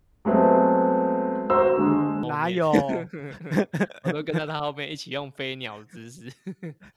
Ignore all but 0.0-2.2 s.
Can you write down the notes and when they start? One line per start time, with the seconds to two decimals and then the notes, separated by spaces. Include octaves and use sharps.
0.25 F#3 G#3 A3 B3 C4
1.50 F#4 C5 A#5 E6
1.77 D3 G#3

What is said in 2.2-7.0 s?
哪有？我都跟在他后面一起用飞鸟的姿势。